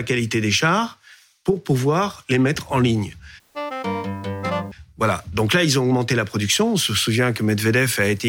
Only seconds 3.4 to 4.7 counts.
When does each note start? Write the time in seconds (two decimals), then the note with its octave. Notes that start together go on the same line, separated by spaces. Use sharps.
3.56 D4
3.71 C4
3.84 G2 A#3
4.04 G2
4.24 G2
4.44 F3 C4
4.51 D4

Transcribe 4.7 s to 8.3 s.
Voilà. Donc là, ils ont augmenté la production. On se souvient que Medvedev a été